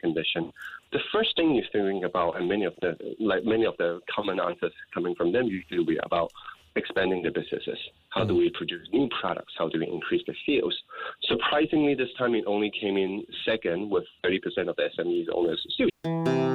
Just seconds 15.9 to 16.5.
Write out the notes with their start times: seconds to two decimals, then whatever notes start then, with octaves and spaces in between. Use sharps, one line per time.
16.04 E3
16.26 C3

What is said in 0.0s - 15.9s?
condition, the first thing you're thinking about, and many of the like many of the common answers coming from them usually be about expanding the businesses. How do mm. we produce new products? How do we increase the sales? Surprisingly, this time it only came in second, with 30% of the SMEs owners still